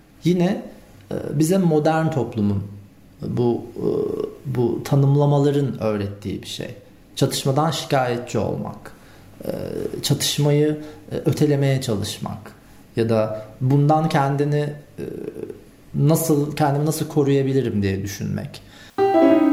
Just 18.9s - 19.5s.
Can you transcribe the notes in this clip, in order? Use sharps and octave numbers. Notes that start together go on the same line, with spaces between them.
G4
E4
C#4
D#4